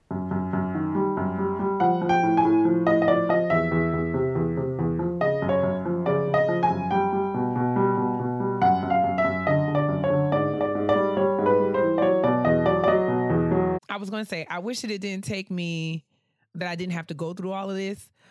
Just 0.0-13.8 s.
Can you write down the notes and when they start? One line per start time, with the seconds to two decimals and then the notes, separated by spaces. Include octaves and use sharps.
0.11 F#2
0.31 F#2
0.53 F#2
0.75 D#3
0.95 G3
1.17 F#2
1.38 G3
1.59 G3
1.80 F3 F#5
2.01 F3
2.09 G5
2.23 A2
2.37 G#5
2.45 A2
2.65 F3
2.87 A2 D#5
3.02 D#5
3.08 F3 D5
3.29 F3 D#5
3.50 E2 E5
3.71 E2
3.94 E2
4.14 C3
4.35 E2
4.57 C3
4.79 E2
4.99 F3
5.21 C#3 D#5
5.42 F#2
5.49 C#5
5.63 F#2
5.85 F3
6.06 C#3 D5
6.27 C#3
6.34 D#5
6.48 F3
6.63 G#5
6.71 F#2
6.91 G3 G5
7.13 G3
7.34 B2
7.56 B2
7.76 G3
7.97 B2
8.20 B2
8.40 G3
8.62 F#2 F#5
8.83 F#2
8.90 F5
9.04 F#2
9.18 E5
9.25 F#2
9.47 D3 D#5
9.68 D3
9.75 D5
9.89 F#2
10.04 C#5
10.10 D3
10.32 G#2 D5
10.53 G#2
10.61 D5
10.75 G#2
10.89 D5
10.95 G3
11.17 G3 C#5
11.38 G#2
11.46 B4
11.60 G3
11.74 C5
11.81 E3
11.98 D5
12.02 F#3 C#5
12.24 B2 D5
12.45 E2 D#5
12.65 F#3 D5
12.84 D5
12.88 F#3 D#5
13.08 B2
13.30 E2
13.51 F#3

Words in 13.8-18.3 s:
I was going to say I wish that it didn't take me that I didn't have to go through all of this.